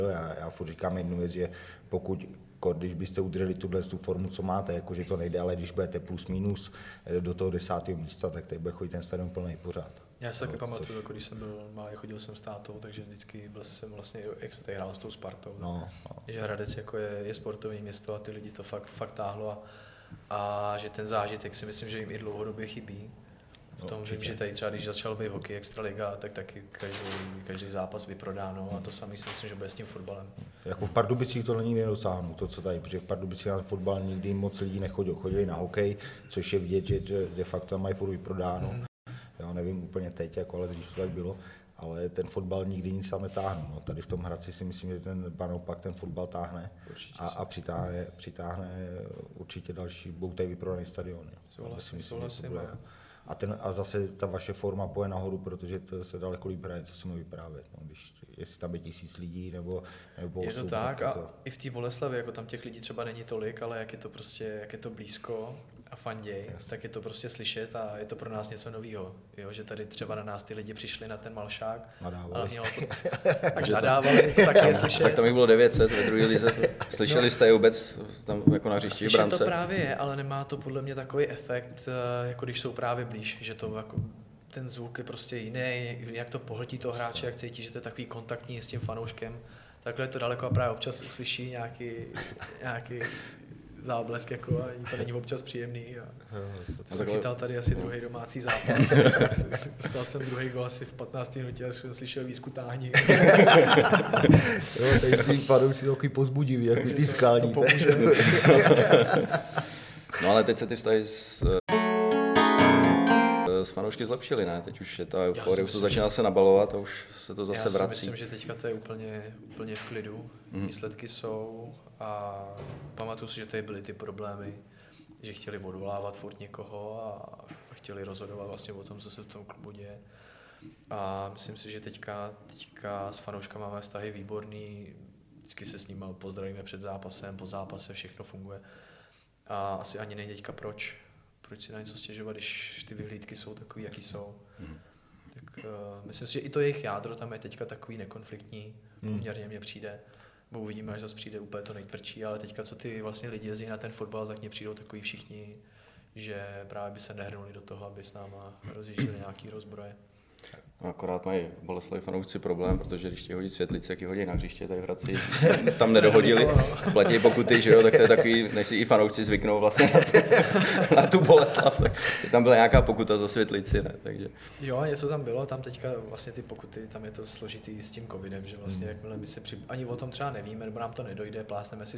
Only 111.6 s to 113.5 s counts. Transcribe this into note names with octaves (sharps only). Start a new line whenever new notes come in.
F#3 A3
C#4
A3 D#4 F#4 G#4 A4 B4
F#2 B2 E4
F3
A#3 C5 G5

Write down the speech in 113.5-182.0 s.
s fanoušky zlepšily, ne? Teď už je ta euforie, už to začíná se nabalovat a už se to zase já vrací. myslím, že teďka to je úplně, úplně v klidu. Mm. Výsledky jsou a pamatuju si, že tady byly ty problémy že chtěli odvolávat furt někoho a chtěli rozhodovat vlastně o tom, co se v tom klubu děje. A myslím si, že teďka, teďka s fanouškama máme vztahy výborný, vždycky se s nimi pozdravíme před zápasem, po zápase, všechno funguje. A asi ani nejde teďka proč, proč si na něco stěžovat, když ty vyhlídky jsou takový, jaký jsou. Mm. Tak uh, myslím si, že i to jejich jádro tam je teďka takový nekonfliktní, hmm. poměrně mně přijde uvidíme, až zase přijde úplně to nejtvrdší, ale teďka, co ty vlastně lidi jezdí na ten fotbal, tak mně přijdou takový všichni, že právě by se nehrnuli do toho, aby s náma rozjížděli nějaký rozbroje. Akorát mají Boleslavi fanoušci problém, protože když ti hodí světlice, jak ji hodí na hřiště, tak v Hradci tam nedohodili, platí pokuty, že jo, tak to je takový, než si i fanoušci zvyknou vlastně na tu, na tu Boleslav, tak tam byla nějaká pokuta za světlici, ne, takže. Jo, něco tam bylo, tam teďka vlastně ty pokuty, tam je to složitý s tím covidem, že vlastně hmm. jakmile my si při, ani o tom třeba nevíme, nebo nám to nedojde, plásneme si